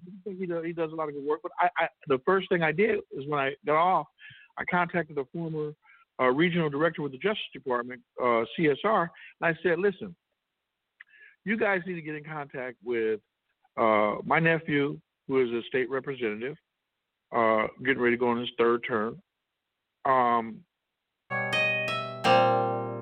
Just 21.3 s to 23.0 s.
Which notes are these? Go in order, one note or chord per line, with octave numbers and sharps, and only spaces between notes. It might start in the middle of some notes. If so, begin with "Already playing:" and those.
Already playing: B2 G3 B3 C#5
D#5
E5
A#2 G3 C4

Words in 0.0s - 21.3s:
He does, he does a lot of good work. But I, I, the first thing I did is when I got off, I contacted the former uh, regional director with the Justice Department, uh, CSR, and I said, "Listen, you guys need to get in contact with uh, my nephew, who is a state representative, uh, getting ready to go on his third term. Um,